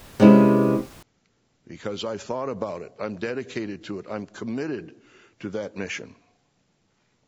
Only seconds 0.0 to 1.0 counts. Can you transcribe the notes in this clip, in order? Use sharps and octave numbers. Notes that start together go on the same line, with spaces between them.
C3 G#3 B3 C#4 E4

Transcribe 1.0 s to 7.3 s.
because I've thought about it. I'm dedicated to it. I'm committed to that mission.